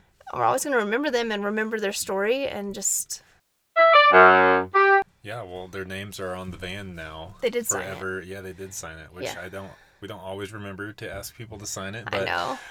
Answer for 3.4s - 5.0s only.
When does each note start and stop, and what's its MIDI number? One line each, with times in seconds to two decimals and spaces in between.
3.77 3.90 76
3.94 4.07 74
4.13 4.59 42
4.75 4.97 67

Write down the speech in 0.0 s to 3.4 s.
we're always going to remember them and remember their story and just